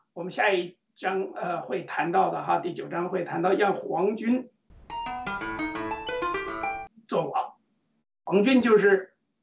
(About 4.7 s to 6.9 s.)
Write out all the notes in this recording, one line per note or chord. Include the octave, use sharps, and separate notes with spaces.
A#5
B3
G3
A2
D#4
A2
A5
B4
F4
G4
A2
G5